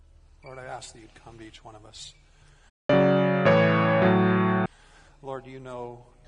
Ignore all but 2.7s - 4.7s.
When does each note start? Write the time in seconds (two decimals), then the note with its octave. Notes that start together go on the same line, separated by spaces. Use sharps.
2.89 C#3 F#3 D5
3.45 A2 E3 C#5
4.02 A2 F#3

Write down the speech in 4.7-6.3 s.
Lord, you know